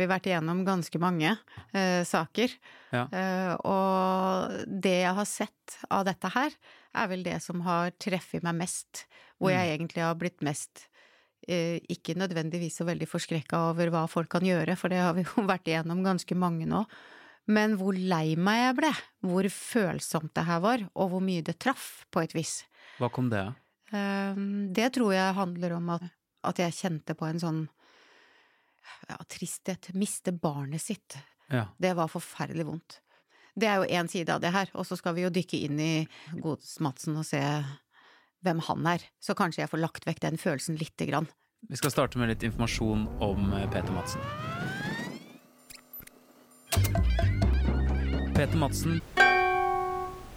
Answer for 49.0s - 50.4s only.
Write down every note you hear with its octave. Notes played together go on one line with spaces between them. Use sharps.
F#4 G5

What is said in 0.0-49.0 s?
vi vært igjennom ganske mange uh, saker. Ja. Uh, og det jeg har sett av dette her, er vel det som har treffet meg mest. Hvor jeg mm. egentlig har blitt mest ikke nødvendigvis så veldig forskrekka over hva folk kan gjøre, for det har vi jo vært igjennom ganske mange nå. Men hvor lei meg jeg ble, hvor følsomt det her var, og hvor mye det traff, på et vis. Hva kom det av? Det tror jeg handler om at at jeg kjente på en sånn ja, tristhet. Miste barnet sitt. Ja. Det var forferdelig vondt. Det er jo én side av det her, og så skal vi jo dykke inn i Gods Madsen og se hvem han er. Så kanskje jeg får lagt vekk den følelsen lite grann. Vi skal starte med litt informasjon om eh, Peter Madsen. Peter Madsen